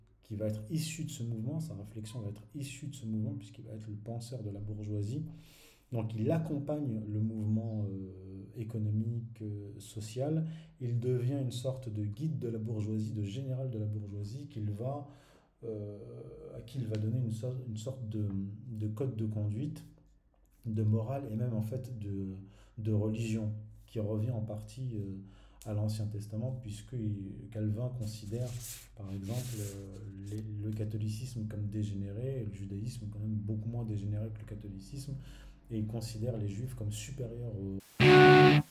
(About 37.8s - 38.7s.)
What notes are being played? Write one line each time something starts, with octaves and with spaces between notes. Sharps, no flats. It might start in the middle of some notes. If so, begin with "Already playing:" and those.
C#2 D3 F#4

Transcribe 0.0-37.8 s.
qui va être issu de ce mouvement, sa réflexion va être issue de ce mouvement, puisqu'il va être le penseur de la bourgeoisie. Donc il accompagne le mouvement euh, économique, euh, social. Il devient une sorte de guide de la bourgeoisie, de général de la bourgeoisie, euh, à qui il va donner une sorte, de, de, code de conduite, de morale et même en fait de, religion, qui revient en partie à l'Ancien Testament, puisque Calvin considère, par exemple, le catholicisme comme dégénéré, le judaïsme quand même beaucoup moins dégénéré que le catholicisme, et il considère les juifs comme supérieurs